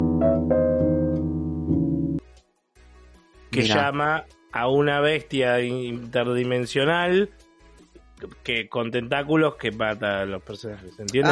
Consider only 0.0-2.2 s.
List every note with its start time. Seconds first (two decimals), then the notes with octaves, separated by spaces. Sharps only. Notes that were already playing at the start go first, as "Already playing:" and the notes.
Already playing: E2 D#3
0.21 C#5 E5
0.50 C5 D#5
0.80 E2 D#3
1.68 D#2 C#3 E3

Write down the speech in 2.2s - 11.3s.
que Mirá. llama a una bestia interdimensional que con tentáculos que mata a los personajes, ¿se entiende?